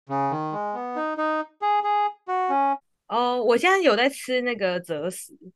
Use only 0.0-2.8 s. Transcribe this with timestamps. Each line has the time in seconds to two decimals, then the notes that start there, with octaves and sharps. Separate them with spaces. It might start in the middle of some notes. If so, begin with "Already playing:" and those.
0.09 C#3
0.31 D#3
0.52 G#3
0.74 B3
0.96 D#4
1.18 D#4
1.62 G#4
1.83 G#4
2.28 F#4
2.50 C#4